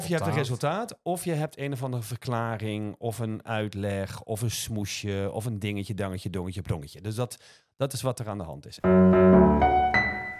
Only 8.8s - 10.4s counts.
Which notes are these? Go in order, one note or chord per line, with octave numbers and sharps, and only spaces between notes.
F#2
F#2
D2
F#5
B6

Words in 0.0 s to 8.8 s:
Of je hebt een resultaat, of je hebt een of andere verklaring, of een uitleg, of een smoesje, of een dingetje, dangetje, dongetje, plongetje. Dus dat, dat is wat er aan de hand is.